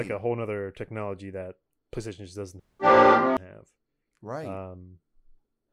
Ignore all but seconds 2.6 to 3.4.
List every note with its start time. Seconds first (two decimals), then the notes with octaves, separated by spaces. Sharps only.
2.82 A2 F3 A#3 D4 G4
3.18 C3 F3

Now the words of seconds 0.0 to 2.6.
like a whole other technology that PlayStation just doesn't